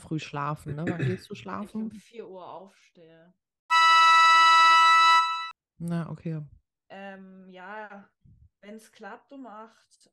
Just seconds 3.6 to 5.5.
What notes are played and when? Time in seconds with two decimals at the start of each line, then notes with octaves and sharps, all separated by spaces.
3.71 B5 E6